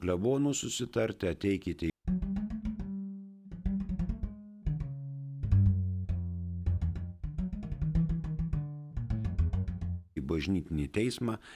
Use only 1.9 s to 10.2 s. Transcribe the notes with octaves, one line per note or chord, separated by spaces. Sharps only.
F#3
G3
G#3
A3
A3
G3
F3
G3
G3
F#3
F3
A3
G#3
D3
C#3
G#2
G2
F#2
F2
F2
E2
F2
D3
F#3
G#3
D#3
C#3
D#3
E3
E3
D#3
E3
D3
A#2
A2
F2
E2
F#2
F2
F2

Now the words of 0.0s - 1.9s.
klebonu susitarti, ateikite